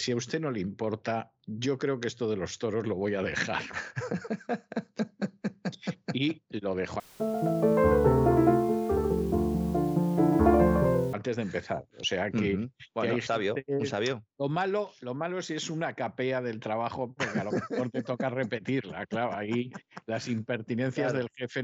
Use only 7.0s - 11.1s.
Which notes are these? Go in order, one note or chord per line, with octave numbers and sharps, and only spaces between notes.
A3 E5
F5
E3 E5
A3 D5
C5
D2
B4
C3 A4
A4
A3 F4
E4
A3 F4
A3
D2 G4
A4
G4
F3 A4
G4
D2 F4
F3
D3 F4
F3
D3 E4
E4
D2
F4
D5
F3 C5
D5
C3 C5
B4